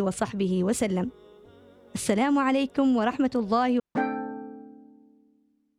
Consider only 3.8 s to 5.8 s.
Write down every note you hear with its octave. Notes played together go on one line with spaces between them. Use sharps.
A3 C4 D4 A4 G5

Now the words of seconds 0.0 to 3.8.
وصحبه وسلم. السلام عليكم ورحمة الله